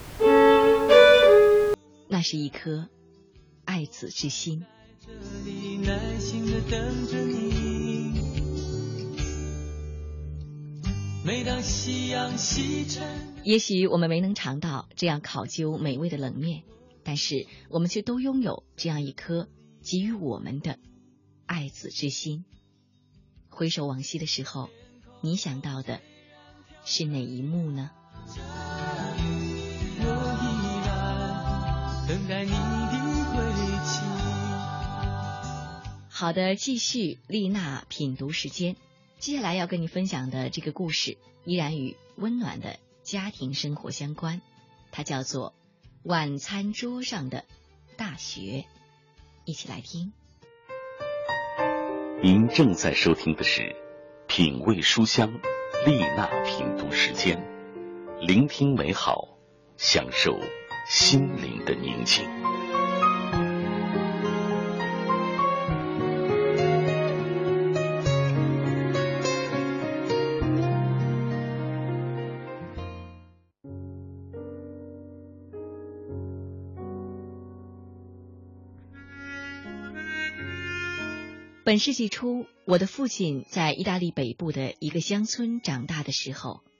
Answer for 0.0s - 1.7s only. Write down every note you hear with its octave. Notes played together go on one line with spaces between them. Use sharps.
C#4 A4
B4 D5
G#4